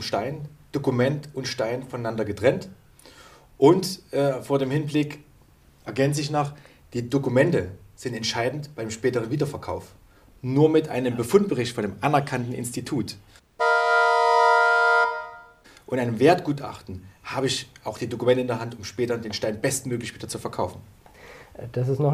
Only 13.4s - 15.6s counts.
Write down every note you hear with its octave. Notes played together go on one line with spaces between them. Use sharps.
A#4 D#5 F5 B5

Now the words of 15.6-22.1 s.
und einem Wertgutachten habe ich auch die Dokumente in der Hand, um später den Stein bestmöglich wieder zu verkaufen. Das ist noch